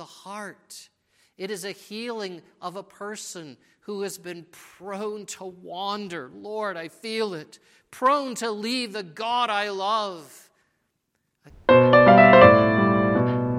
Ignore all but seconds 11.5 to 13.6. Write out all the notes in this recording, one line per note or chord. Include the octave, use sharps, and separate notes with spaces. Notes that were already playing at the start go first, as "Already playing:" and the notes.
B2 C5
D5
G3 F5
E5
C5
A2 D5
G3
B2